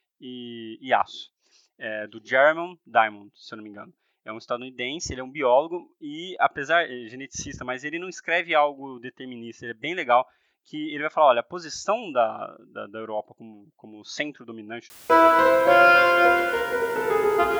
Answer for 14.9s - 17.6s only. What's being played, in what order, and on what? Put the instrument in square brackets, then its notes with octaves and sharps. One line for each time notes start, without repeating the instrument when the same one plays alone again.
[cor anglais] E4 [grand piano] B4
[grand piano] C5
[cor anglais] F4 [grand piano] C#5
[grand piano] C5
B4
A#4
B4
A#4
A4
G#4
G#4
[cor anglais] F4 [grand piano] G#4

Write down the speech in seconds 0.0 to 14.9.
e, e Aço. É, do Jeremy Diamond, se eu não me engano. É um estadunidense, ele é um biólogo e, apesar, é geneticista, mas ele não escreve algo determinista, ele é bem legal, que ele vai falar, olha, a posição da, da, da Europa como, como centro dominante